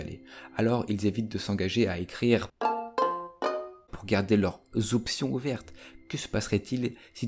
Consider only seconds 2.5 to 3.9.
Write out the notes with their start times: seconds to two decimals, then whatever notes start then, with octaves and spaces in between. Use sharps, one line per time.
2.61 A#3 F5 A5
2.98 F3 C5
3.42 F#4 D5 D#5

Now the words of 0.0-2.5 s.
aller. Alors ils évitent de s'engager à écrire